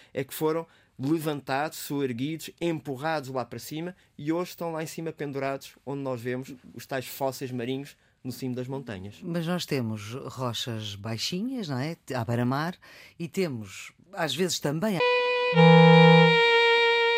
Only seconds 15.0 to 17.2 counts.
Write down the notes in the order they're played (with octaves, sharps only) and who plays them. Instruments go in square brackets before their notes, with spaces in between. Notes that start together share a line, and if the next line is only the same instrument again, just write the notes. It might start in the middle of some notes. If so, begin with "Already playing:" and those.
Already playing: [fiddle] B4
[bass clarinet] E3 [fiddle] A#4